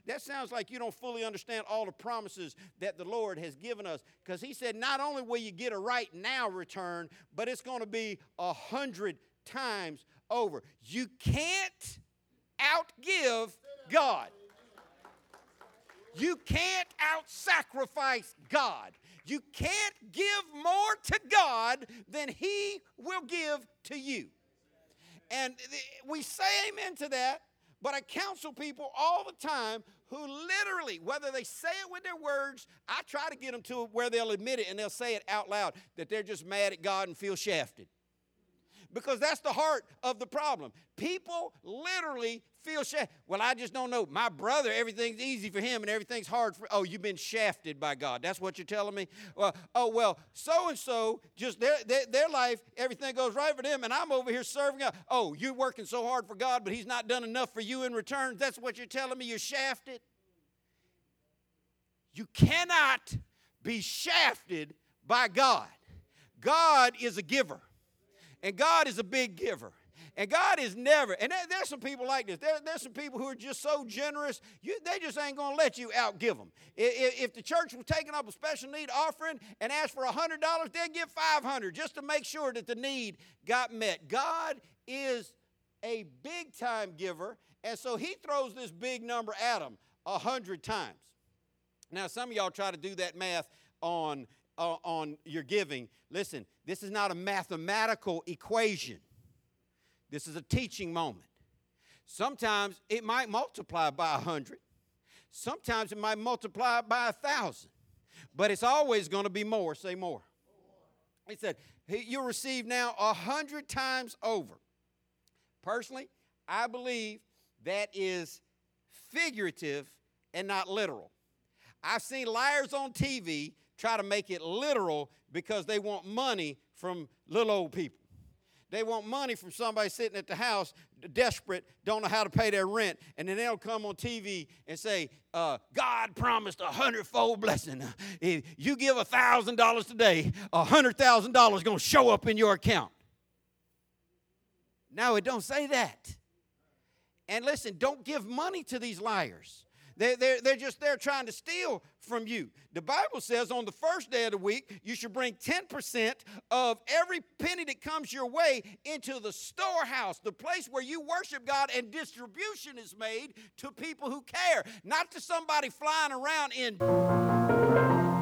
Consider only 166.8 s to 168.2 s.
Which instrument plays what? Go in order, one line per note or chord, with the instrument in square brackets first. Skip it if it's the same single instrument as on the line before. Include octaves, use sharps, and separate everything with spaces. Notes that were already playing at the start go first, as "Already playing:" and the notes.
Already playing: [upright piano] A#2 C#5
F3
A#2
A#2
C3 A#4
A#4
C3
C5
F3 A#5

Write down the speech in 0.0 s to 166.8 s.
That sounds like you don't fully understand all the promises that the Lord has given us. Because He said, not only will you get a right now return, but it's going to be a hundred times over. You can't outgive God. You can't out sacrifice God. You can't give more to God than He will give to you. And we say amen to that, but I counsel people all the time who literally, whether they say it with their words, I try to get them to where they'll admit it and they'll say it out loud that they're just mad at God and feel shafted because that's the heart of the problem. People literally feel shafted. Well, I just don't know. My brother, everything's easy for him and everything's hard for. Oh, you've been shafted by God. That's what you're telling me. Well, oh well, so and so just their, their their life, everything goes right for them, and I'm over here serving God. Oh, you're working so hard for God, but He's not done enough for you in return. That's what you're telling me. You're shafted. You cannot be shafted by God. God is a giver. And God is a big giver. And God is never, and there, there's some people like this. There, there's some people who are just so generous, you, they just ain't going to let you outgive them. If, if the church was taking up a special need offering and asked for $100, they'd give 500 just to make sure that the need got met. God is a big time giver, and so he throws this big number at them a hundred times. Now, some of y'all try to do that math on uh, on your giving, listen, this is not a mathematical equation. This is a teaching moment. Sometimes it might multiply by a hundred. Sometimes it might multiply by a thousand. But it's always going to be more. Say more. He said, You'll receive now a hundred times over. Personally, I believe that is figurative and not literal. I've seen liars on TV try to make it literal because they want money from little old people. They want money from somebody sitting at the house, desperate, don't know how to pay their rent, and then they'll come on TV and say, uh, "God promised a hundredfold blessing. If you give a thousand dollars today, a hundred thousand dollars to show up in your account." No, it don't say that. And listen, don't give money to these liars. They, they're, they're just there trying to steal from you. The Bible says on the first day of the week, you should bring 10% of every penny that comes your way into the storehouse, the place where you worship God and distribution is made to people who care, not to somebody flying around in